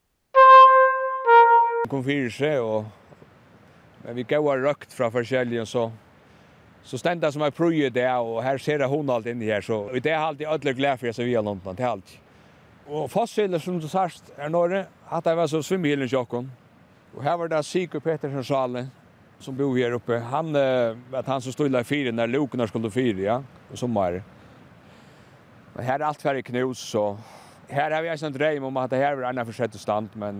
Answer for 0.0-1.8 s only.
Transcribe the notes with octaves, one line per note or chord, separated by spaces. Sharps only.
C5
A#4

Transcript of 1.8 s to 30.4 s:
kom fyrir seg, og, men vi gav røkt fra forskjellige, så, så stendte som jeg prøy det, og her ser jeg hun alt inni her, så og det er alltid ødelig glede for jeg ser vi har London, det er alltid. Og fossiler som du sørst er nåre, at jeg var så svimmehilen sjokken, og her var det Sigur Petersen salen, som bor her uppe, han, uh, var han som stod i fire, når lukene skulle fire, ja, og sommer. Men her er alt ferdig knus, og här har vi en dröm om att det här är en försett stand men